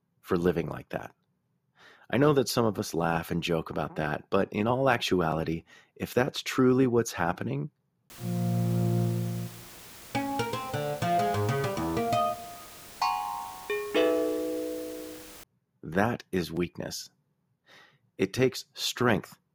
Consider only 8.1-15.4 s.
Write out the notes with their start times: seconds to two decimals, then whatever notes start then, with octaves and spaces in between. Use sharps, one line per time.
8.21 A#2 F3
10.15 C#4
10.39 A#4
10.53 C4
10.74 D3
11.02 F3
11.19 G#3
11.34 G#2
11.49 C#3
11.64 G3
11.77 E2
11.97 A#3
12.13 D#5
13.02 F#5 G#5 A#5 C6 C#6
13.70 G#4
13.95 D#4 F#4 A4 B4 E5